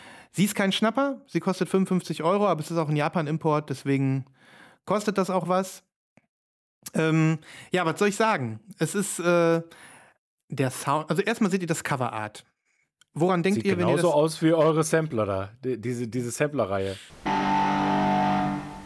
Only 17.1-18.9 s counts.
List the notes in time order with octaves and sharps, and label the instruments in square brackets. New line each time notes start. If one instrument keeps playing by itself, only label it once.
[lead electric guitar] G2 D3